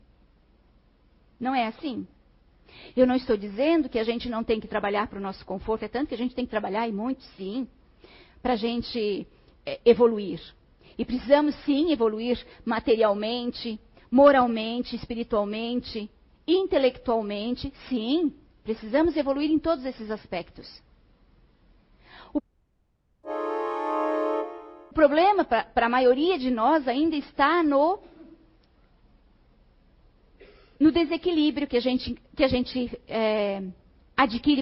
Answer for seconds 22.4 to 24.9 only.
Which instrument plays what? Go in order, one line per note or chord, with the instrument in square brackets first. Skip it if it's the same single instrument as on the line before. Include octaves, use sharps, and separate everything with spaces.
[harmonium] D#4 F4 G#4 A4 C#5 D#5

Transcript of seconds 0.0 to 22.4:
Não é assim? Eu não estou dizendo que a gente não tem que trabalhar para o nosso conforto, é tanto que a gente tem que trabalhar e muito, sim, para a gente é, evoluir. E precisamos, sim, evoluir materialmente, moralmente, espiritualmente, intelectualmente, sim, precisamos evoluir em todos esses aspectos. O